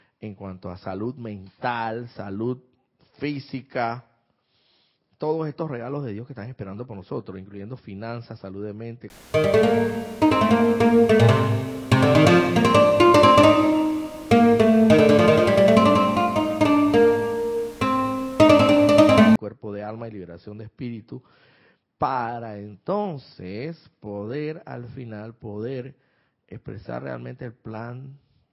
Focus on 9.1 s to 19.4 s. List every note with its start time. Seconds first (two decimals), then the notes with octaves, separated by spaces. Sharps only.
9.34 D#3
9.44 G3
9.54 A3
9.63 A#3
10.22 D#4
10.31 C4
10.41 A3
10.51 A#3
10.80 A#3
11.09 A3
11.20 A#2
11.29 C3
11.92 C3
12.02 D3
12.15 D#3
12.27 F3
12.56 A#3
12.65 C4
12.74 D4
13.00 F4
13.14 D4
13.23 C4
13.38 D4
13.43 D#4
14.31 A#3
14.60 A3
14.90 D#3
14.99 D3
15.09 D3
15.19 F3
15.28 D#3
15.37 F3
15.47 G3
15.57 G3
15.68 A3
15.77 C4
15.86 D4
15.95 C4
16.17 F4
16.36 D#4
16.61 D#4
16.65 D4
16.94 A#3
17.81 C4
18.40 D#4
18.49 D4
18.59 C4
18.69 D4
18.89 D4
18.98 D#4
19.09 C4
19.18 A3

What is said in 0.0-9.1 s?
en cuanto a salud mental, salud física, todos estos regalos de Dios que están esperando por nosotros, incluyendo finanzas, salud de mente,